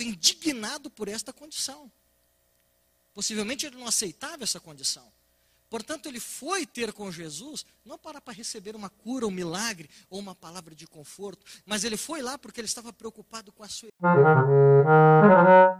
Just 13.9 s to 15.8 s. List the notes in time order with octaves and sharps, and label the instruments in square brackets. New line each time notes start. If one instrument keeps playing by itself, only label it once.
[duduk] F3
C#3
D#3
C3
C#3
D#3
G#3
F#3
F3
F#3